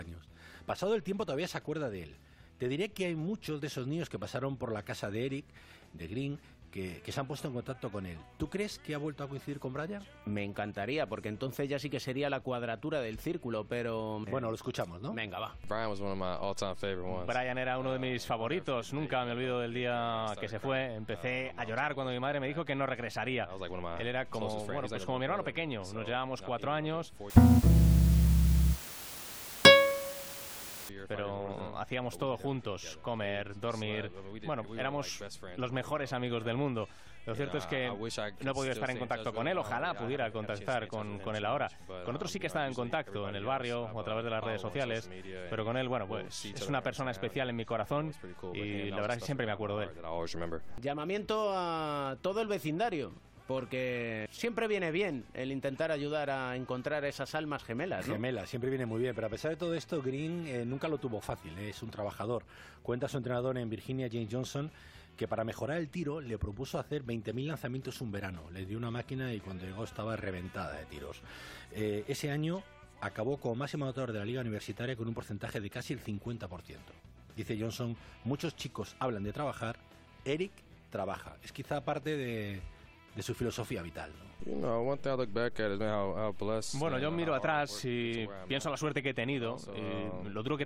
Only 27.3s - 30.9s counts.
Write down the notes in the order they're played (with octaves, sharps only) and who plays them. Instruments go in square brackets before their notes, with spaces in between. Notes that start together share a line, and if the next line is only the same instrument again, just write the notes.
[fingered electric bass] F2 A#2 A#3 B3
C2 A#2 E3
[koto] C#5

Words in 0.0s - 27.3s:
años. Pasado el tiempo todavía se acuerda de él. Te diré que hay muchos de esos niños que pasaron por la casa de Eric, de Green, que, que se han puesto en contacto con él. ¿Tú crees que ha vuelto a coincidir con Brian? Me encantaría, porque entonces ya sí que sería la cuadratura del círculo, pero... Bueno, lo escuchamos, ¿no? Venga, va. Brian era uno de mis favoritos. Nunca me olvido del día que se fue. Empecé a llorar cuando mi madre me dijo que no regresaría. Él era como, bueno, pues como mi hermano pequeño. Nos llevábamos cuatro años,